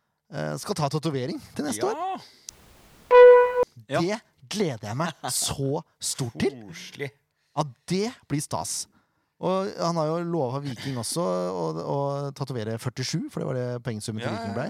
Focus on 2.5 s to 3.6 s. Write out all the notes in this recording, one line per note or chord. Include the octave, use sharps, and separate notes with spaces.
B4